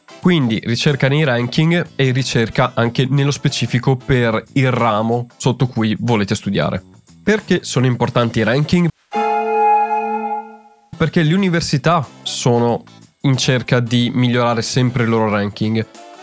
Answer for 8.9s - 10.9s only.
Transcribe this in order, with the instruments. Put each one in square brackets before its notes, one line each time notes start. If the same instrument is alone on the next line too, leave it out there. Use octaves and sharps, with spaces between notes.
[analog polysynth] A3 A4 F5 [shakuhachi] G#5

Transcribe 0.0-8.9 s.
Quindi ricerca nei ranking e ricerca anche nello specifico per il ramo sotto cui volete studiare. Perché sono importanti i ranking?